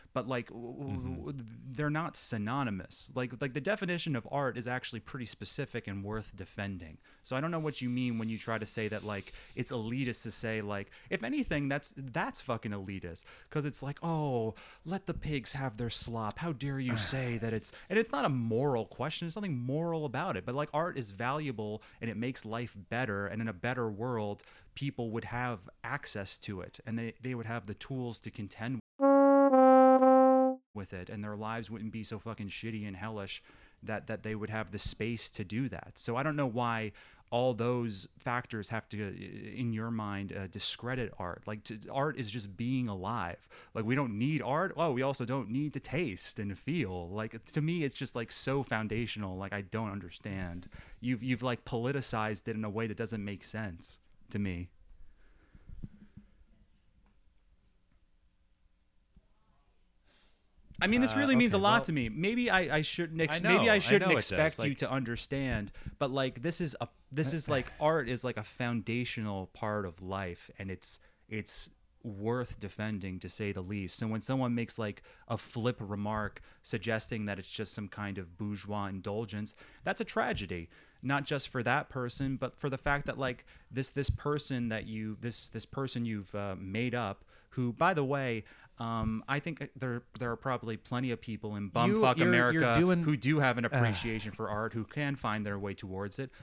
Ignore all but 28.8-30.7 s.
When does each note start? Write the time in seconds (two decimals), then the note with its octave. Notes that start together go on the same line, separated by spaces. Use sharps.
29.02 C#4
29.50 C4
29.99 C4